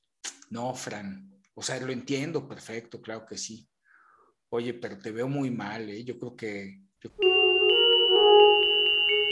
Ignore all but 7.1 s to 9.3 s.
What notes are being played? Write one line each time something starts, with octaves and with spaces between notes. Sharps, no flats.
G#4
F#4 F7
G#4
F#4
G#4
A#4 F#7
F#7
F#4
G#4 F#7
F7
F#7
F7
G#4 C#7